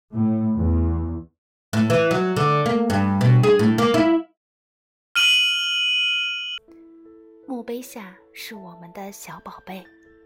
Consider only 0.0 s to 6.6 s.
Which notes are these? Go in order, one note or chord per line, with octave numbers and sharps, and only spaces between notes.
A2
E2
A2
E3
F#3
D3
A#3
G2
B2
G#4
A2
A#3
E4
F6 D#7 F#7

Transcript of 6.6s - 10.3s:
墓碑下是我们的小宝贝，